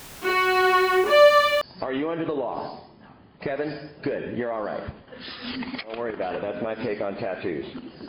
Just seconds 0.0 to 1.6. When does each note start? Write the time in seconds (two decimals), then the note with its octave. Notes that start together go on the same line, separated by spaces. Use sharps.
0.25 F#4
1.07 D5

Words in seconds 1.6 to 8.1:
Are you under the law? Kevin? Good. You're all right. Don't worry about it. That's my take on tattoos.